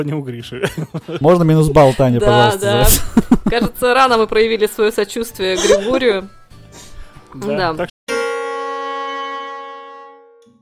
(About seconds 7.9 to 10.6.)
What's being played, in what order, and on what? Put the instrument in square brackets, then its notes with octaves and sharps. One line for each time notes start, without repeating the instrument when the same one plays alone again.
[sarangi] C#4 [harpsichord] A#4 C5